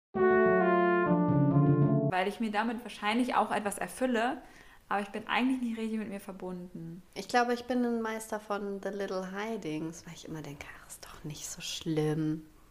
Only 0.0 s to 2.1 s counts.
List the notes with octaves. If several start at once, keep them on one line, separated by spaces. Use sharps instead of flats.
A3 F#4
A3
F#3
F4
F3 D4
C#3
D3 F4
C#3
A3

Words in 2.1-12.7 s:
weil ich mir damit wahrscheinlich auch etwas erfülle, aber ich bin eigentlich nicht richtig mit mir verbunden. Ich glaube, ich bin ein Meister von The Little Hidings, weil ich immer denke, ach, ist doch nicht so schlimm.